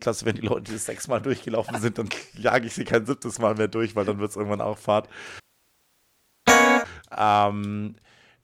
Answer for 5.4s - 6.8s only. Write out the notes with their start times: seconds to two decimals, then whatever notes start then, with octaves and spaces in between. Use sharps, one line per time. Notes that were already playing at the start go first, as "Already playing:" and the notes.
6.48 A#3 B3 C#4 C#5 D#5 F#5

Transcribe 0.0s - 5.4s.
Klasse, wenn die Leute sechsmal durchgelaufen sind, dann jage ich sie kein siebtes Mal mehr durch, weil dann wird es irgendwann auch Fahrt.